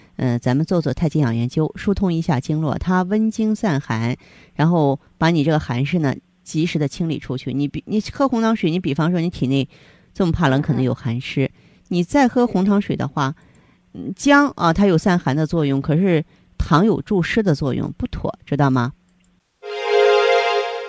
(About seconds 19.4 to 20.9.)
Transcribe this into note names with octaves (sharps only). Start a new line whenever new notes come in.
G#4 A#4 C5 F5